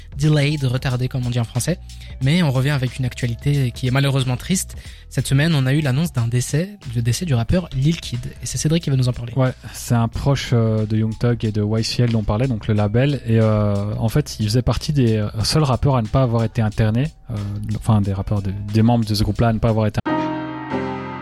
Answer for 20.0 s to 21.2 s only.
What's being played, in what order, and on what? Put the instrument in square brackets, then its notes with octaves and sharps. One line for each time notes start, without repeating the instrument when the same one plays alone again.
[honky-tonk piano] D2 C3 F3 [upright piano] D#4
[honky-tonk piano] F2 C3 G3 C4 G4